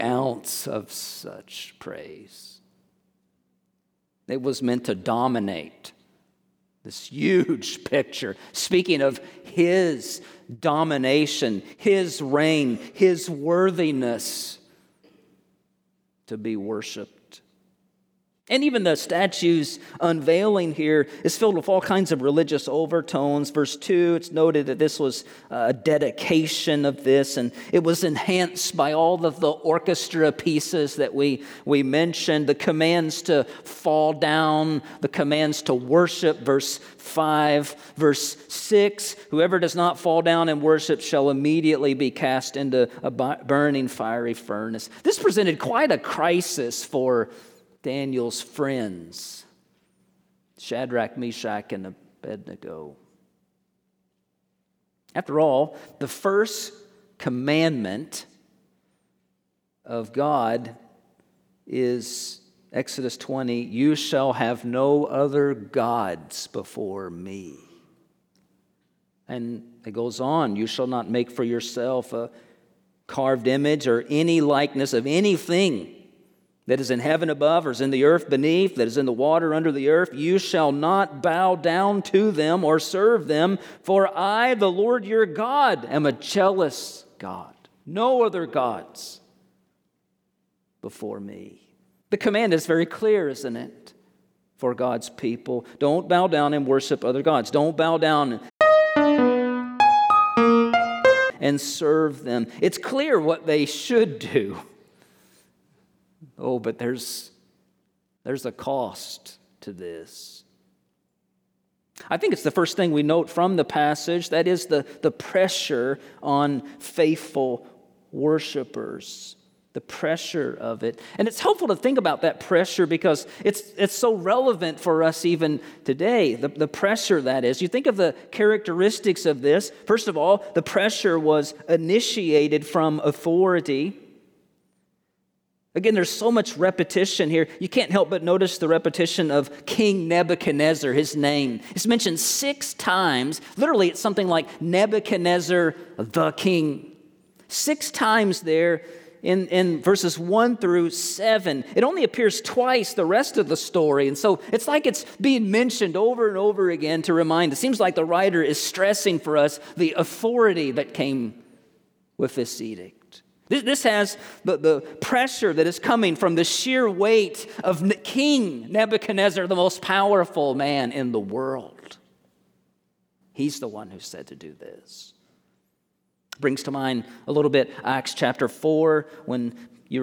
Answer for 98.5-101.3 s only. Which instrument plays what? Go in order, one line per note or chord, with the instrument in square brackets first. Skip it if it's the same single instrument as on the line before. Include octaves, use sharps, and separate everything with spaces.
[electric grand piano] D#5
D4
B3
G#5
D#6
A#3
F5
C5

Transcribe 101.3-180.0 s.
and serve them. It's clear what they should do. Oh, but there's there's a cost to this. I think it's the first thing we note from the passage that is the, the pressure on faithful worshipers. The pressure of it. And it's helpful to think about that pressure because it's, it's so relevant for us even today. The, the pressure that is. You think of the characteristics of this. First of all, the pressure was initiated from authority. Again, there's so much repetition here. You can't help but notice the repetition of King Nebuchadnezzar, his name. It's mentioned six times. Literally, it's something like Nebuchadnezzar the king. Six times there in, in verses 1 through 7. It only appears twice the rest of the story. And so it's like it's being mentioned over and over again to remind. It seems like the writer is stressing for us the authority that came with this edict. This has the, the pressure that is coming from the sheer weight of King Nebuchadnezzar, the most powerful man in the world. He's the one who said to do this. Brings to mind a little bit Acts chapter 4 when you